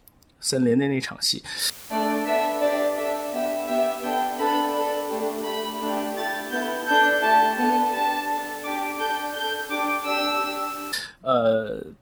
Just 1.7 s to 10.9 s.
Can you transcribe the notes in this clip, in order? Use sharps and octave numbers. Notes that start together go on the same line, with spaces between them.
A3 D4 A4 D5
B3 D4 A4 E5
D4 G4 D5
D4 A4 E5
B3 G4 E5
B3 G4 E5
B3 D4 A4 G5
B3 D4 A4 B5
D4 A4
A3 D4 G4
A3 G4 B5
A3 D4 G4
A3 E4 G4 A6
B3 E4 A4 G6
D4 A4 G6
A3 E4 G4 A5
B3 D4 A4 A5
D4 G4 A5
D4 A4
D4 G4 D6
D4 A4 G6
D4 A4 G6
D4 G4 D6
D4 G4 E6
D4 G4